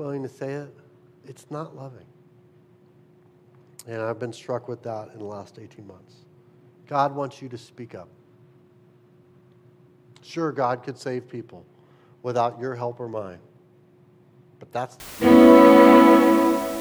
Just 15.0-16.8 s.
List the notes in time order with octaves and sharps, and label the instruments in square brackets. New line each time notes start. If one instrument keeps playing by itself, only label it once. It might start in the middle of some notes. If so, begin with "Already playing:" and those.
[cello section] A3 B3 C#4 [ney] E4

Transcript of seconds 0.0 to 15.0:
willing to say it, it's not loving. And I've been struck with that in the last 18 months. God wants you to speak up. Sure, God could save people without your help or mine. But that's